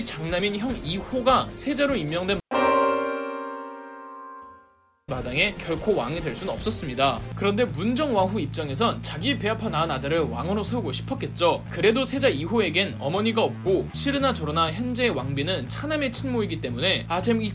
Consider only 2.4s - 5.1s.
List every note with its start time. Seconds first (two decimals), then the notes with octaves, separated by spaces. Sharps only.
2.51 C4 C#4 G4 A#4 C5 D5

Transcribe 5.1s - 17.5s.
마당에 결코 왕이 될 수는 없었습니다. 그런데 문정왕후 입장에선 자기 배아파 낳은 아들을 왕으로 세우고 싶었겠죠. 그래도 세자 이호에겐 어머니가 없고 싫으나 저러나 현재의 왕비는 차남의 친모이기 때문에 아잼 이